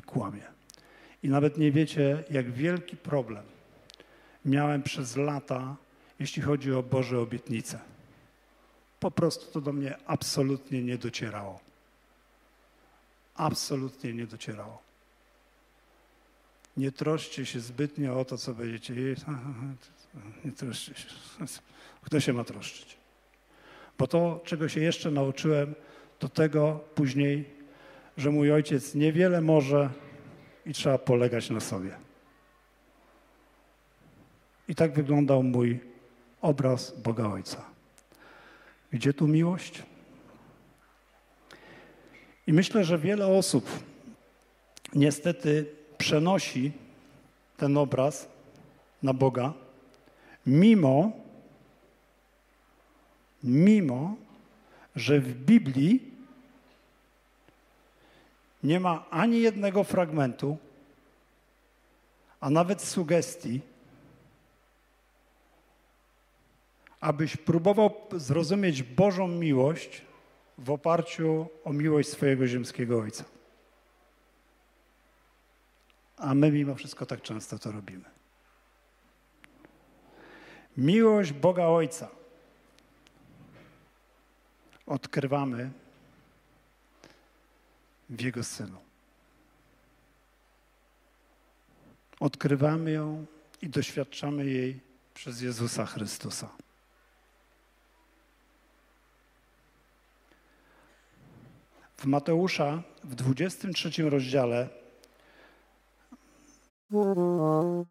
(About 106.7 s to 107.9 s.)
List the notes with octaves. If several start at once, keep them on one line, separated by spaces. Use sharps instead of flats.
G#3
G3
F3
D#3
F3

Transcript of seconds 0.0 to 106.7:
kłamię. I nawet nie wiecie, jak wielki problem miałem przez lata, jeśli chodzi o Boże obietnice. Po prostu to do mnie absolutnie nie docierało. Absolutnie nie docierało. Nie troszcie się zbytnio o to, co będziecie jeść. Nie troszcie się. Kto się ma troszczyć? Bo to, czego się jeszcze nauczyłem, to tego później, że mój ojciec niewiele może i trzeba polegać na sobie. I tak wyglądał mój obraz Boga Ojca. Gdzie tu miłość? I myślę, że wiele osób niestety przenosi ten obraz na Boga, mimo, mimo, że w Biblii nie ma ani jednego fragmentu, a nawet sugestii, abyś próbował zrozumieć Bożą miłość w oparciu o miłość swojego ziemskiego Ojca. A my mimo wszystko tak często to robimy. Miłość Boga Ojca odkrywamy w Jego Synu. Odkrywamy ją i doświadczamy jej przez Jezusa Chrystusa. W Mateusza w 23 rozdziale